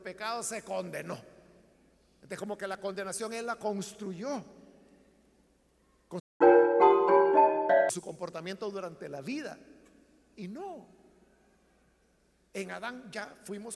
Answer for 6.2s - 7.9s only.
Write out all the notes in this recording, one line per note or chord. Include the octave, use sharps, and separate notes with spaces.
D#4 F4 A#4 C#5 G5 G#5
G4 F#5 A5 C6 D#6
E4 G4 C#5 G#5 B5
D#4 D#5 A5
C#5 D5 E5 F5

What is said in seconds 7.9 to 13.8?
su comportamiento durante la vida. Y no, en Adán ya fuimos